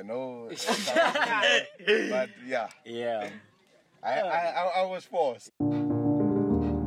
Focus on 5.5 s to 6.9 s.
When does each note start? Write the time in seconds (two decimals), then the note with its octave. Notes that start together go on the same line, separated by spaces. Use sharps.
5.60 A#2 D3
5.90 A#2
6.04 D3
6.20 G#3
6.29 G3
6.36 G#3
6.49 D#2 A#3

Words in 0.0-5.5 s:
I know, it sounds weird, but yeah, Yeah. I, I, I, I was forced.